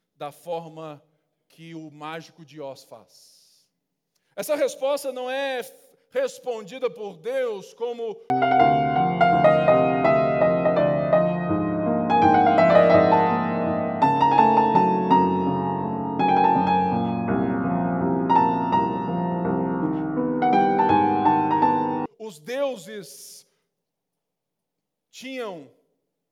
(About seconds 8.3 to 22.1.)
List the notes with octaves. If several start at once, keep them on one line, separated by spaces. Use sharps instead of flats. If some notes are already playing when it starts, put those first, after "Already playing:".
Already playing: C3 F#5
F5
F#5
D2 F5
F3 F#5
F5
D2
D#5
C3 D#5
D2 E5
F3 D#5
D#5
D2 D5
F3 D#5
G#2
A#3
G#5
G#2 G5
F#5
F5
F3 E5
D5
D#5
E5
G#2 D#5
A5
A#3
G#2
C#3 A5
A#5
G#5
A3 A5
A5
F#3 A5
F#2 A#5
C#3
A3
F#3 G#5
G5
G#5
A5
F#2
G#5
A#2
C2
F3
C2
A#5
A#2 A5
C2 A#5
F3
C2
D#3
B3
F#5
G3 G5
A5
G#2 G#5
D#3 A5
A#5
B3 A5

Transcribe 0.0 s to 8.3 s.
da forma que o mágico de Oz faz. Essa resposta não é respondida por Deus como